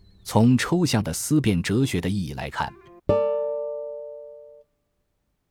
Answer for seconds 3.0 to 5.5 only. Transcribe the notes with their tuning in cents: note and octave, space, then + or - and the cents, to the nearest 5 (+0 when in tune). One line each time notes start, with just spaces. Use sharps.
A4 +45 D5 +0 G#5 +0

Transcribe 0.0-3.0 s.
从抽象的思辨哲学的意义来看，